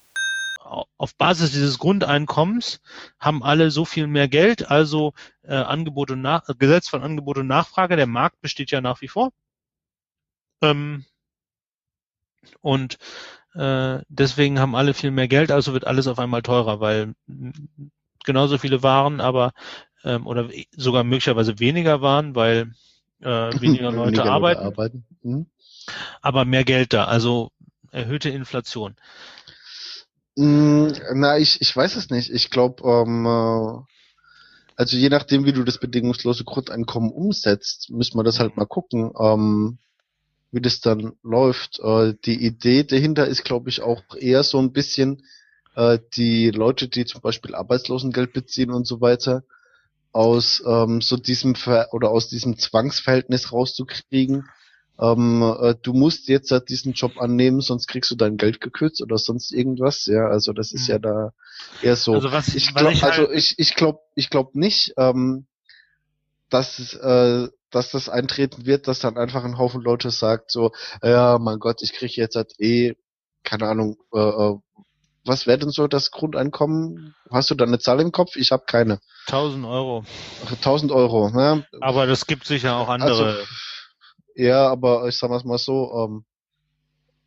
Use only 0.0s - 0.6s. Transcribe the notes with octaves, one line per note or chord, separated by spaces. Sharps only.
G6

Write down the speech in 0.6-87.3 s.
auf Basis dieses Grundeinkommens haben alle so viel mehr Geld, also äh, Angebot und Nach Gesetz von Angebot und Nachfrage, der Markt besteht ja nach wie vor. Ähm, und äh, deswegen haben alle viel mehr Geld, also wird alles auf einmal teurer, weil genauso viele Waren, aber ähm, oder sogar möglicherweise weniger waren, weil äh, weniger Leute weniger arbeiten. Leute arbeiten. Mhm. Aber mehr Geld da, also erhöhte Inflation. Mm, na, ich, ich weiß es nicht. Ich glaube, ähm, äh, also je nachdem, wie du das bedingungslose Grundeinkommen umsetzt, müssen wir das halt mal gucken, ähm, wie das dann läuft. Äh, die Idee dahinter ist, glaube ich, auch eher so ein bisschen äh, die Leute, die zum Beispiel Arbeitslosengeld beziehen und so weiter, aus ähm, so diesem Ver oder aus diesem Zwangsverhältnis rauszukriegen, ähm, äh, du musst jetzt halt diesen Job annehmen, sonst kriegst du dein Geld gekürzt oder sonst irgendwas. Ja, also das ist mhm. ja da eher so. Also was, ich glaube, also halt ich ich glaube ich glaube nicht, ähm, dass äh, dass das eintreten wird, dass dann einfach ein Haufen Leute sagt so, ja, mein Gott, ich kriege jetzt halt eh keine Ahnung, äh, äh was wäre denn so das Grundeinkommen? Hast du da eine Zahl im Kopf? Ich habe keine. 1000 Euro. 1000 Euro, ja. Aber das gibt sicher auch andere. Also, ja, aber ich sag mal so, ähm,